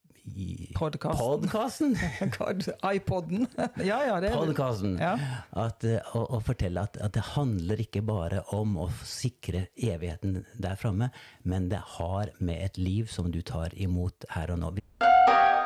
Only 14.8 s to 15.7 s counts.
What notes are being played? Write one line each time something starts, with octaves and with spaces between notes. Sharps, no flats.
F5 F#5
G4 C#5 D#5